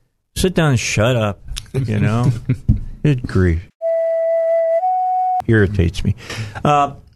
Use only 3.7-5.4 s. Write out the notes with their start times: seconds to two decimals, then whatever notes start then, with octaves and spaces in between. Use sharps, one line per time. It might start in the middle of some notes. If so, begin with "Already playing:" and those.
3.82 E5
4.81 F#5